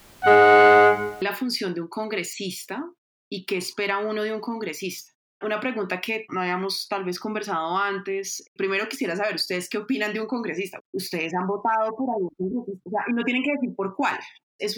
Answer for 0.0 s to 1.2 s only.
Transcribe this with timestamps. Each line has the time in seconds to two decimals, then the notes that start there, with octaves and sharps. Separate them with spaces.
0.24 G#2 G#3 F#5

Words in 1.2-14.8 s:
la función de un congresista y qué espera uno de un congresista. Una pregunta que no habíamos tal vez conversado antes. Primero quisiera saber ustedes qué opinan de un congresista. Ustedes han votado por algún congresista y no tienen que decir por cuál es